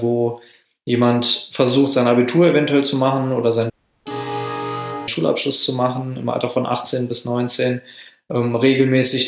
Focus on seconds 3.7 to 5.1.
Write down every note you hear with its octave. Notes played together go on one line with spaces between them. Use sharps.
D4 G#4 A#4